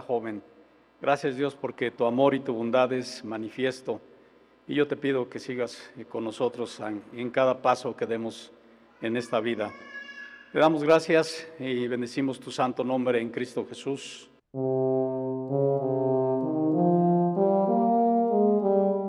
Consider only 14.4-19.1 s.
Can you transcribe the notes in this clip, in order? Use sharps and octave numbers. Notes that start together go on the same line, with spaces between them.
C3
C#3
C3
D#3
F3
G3
A#3
G#3
G3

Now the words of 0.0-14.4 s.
joven. Gracias Dios porque tu amor y tu bondad es manifiesto. Y yo te pido que sigas con nosotros en cada paso que demos en esta vida. Le damos gracias y bendecimos tu santo nombre en Cristo Jesús.